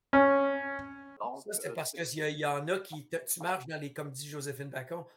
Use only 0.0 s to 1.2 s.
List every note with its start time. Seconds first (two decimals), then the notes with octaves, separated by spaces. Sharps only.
0.13 C#4